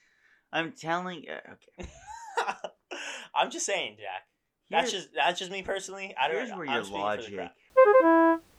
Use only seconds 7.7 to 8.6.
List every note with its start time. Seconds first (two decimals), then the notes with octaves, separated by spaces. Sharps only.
7.78 C5
7.86 G#4
7.94 C5
8.02 E4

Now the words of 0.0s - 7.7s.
I'm telling you. Okay. I'm just saying, Jack. That's just that's just me personally. I don't. Here's where I'm your speaking for the logic